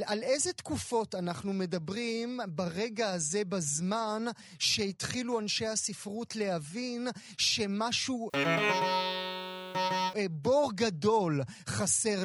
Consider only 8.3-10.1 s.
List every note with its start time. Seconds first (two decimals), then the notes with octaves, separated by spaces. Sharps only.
8.34 C#3
8.45 E3
8.57 G#3
8.69 F#3
8.81 F#3
9.75 F#3
9.91 F#3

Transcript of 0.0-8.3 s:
על איזה תקופות אנחנו מדברים ברגע הזה בזמן שהתחילו אנשי הספרות להבין שמשהו,